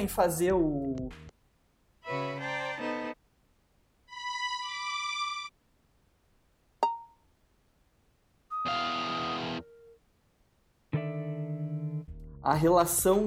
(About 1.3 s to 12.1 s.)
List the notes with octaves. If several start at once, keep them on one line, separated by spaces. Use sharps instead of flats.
C#3 F#4 B4 C#5 E5 B5
C5 D5 G5 A5 A#5
B3 D#4 A4 C5
B5
D6
A#5
D#6
E2 F5
A#4
D3 D#3 A4 C5 D5 E5